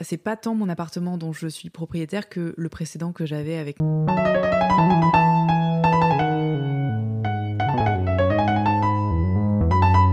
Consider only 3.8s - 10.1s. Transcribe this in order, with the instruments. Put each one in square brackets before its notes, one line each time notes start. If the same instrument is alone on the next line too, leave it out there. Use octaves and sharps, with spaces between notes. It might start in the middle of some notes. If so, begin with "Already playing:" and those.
Already playing: [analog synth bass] D#3
[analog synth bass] F#3 [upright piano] A5
[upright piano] E5
D#5
C#5
D#5
E5
G#5
B5
[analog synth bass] E3 [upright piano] A5
[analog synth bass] F#3
[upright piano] G#5
[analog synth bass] E3
[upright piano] B5
[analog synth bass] E3 [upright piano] A5
[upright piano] G#5
A5
B5
A5
[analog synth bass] C#3 [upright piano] G#5
[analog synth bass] D#3 [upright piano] F#5
[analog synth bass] C#3
A2
[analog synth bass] G#2 [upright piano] F#5
[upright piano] F#5
[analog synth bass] C#3 [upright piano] A5
[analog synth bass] B2
[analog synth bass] A2 [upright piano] G#5
[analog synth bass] G#2 [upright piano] F#5
[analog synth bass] F#2
[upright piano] E5
C#5
[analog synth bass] G#2 [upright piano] D#5
[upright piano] G#5
F#5
G#5
A5
B5
[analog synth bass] E2
F#2
G#2
E2
[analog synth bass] F#2 [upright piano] B5
[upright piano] A5
B5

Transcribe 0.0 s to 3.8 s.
C'est pas tant mon appartement dont je suis propriétaire que le précédent que j'avais avec